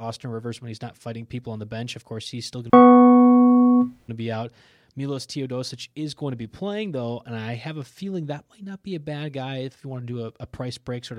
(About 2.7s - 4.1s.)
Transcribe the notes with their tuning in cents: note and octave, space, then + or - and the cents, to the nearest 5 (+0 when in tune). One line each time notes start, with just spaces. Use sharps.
B3 +0 C#6 +0